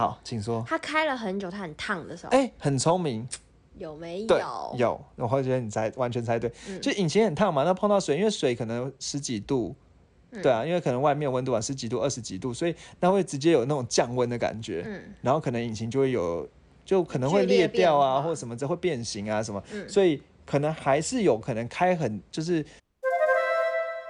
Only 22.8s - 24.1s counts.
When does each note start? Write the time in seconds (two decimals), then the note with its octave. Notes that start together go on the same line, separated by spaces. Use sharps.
23.03 C5
23.11 F5
23.19 D#5
23.27 C5
23.35 E5